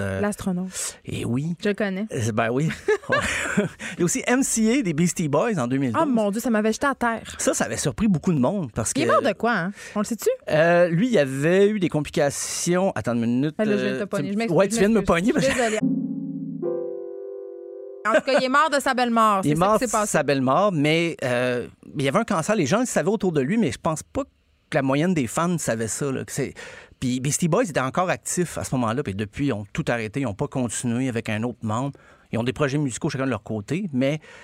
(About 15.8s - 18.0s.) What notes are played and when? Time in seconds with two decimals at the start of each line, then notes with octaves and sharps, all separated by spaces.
15.81 E3 G3 A3 A#3 C4 C#4
16.62 F4 G4 B4 C5